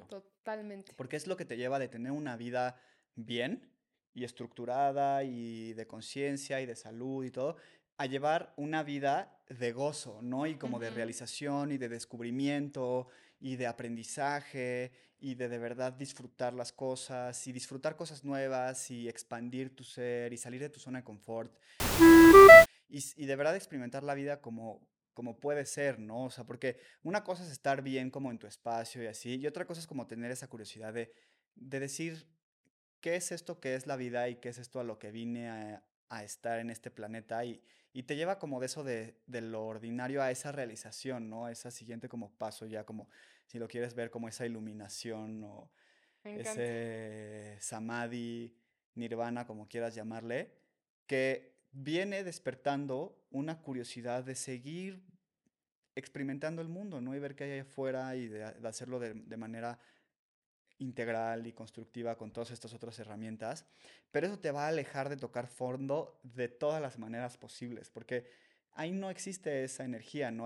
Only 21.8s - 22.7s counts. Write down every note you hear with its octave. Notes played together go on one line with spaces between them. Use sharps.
E4
G4
E5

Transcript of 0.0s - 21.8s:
Totalmente. Porque es lo que te lleva de tener una vida bien y estructurada y de conciencia y de salud y todo, a llevar una vida de gozo, ¿no? Y como de realización y de descubrimiento y de aprendizaje y de de verdad disfrutar las cosas y disfrutar cosas nuevas y expandir tu ser y salir de tu zona de confort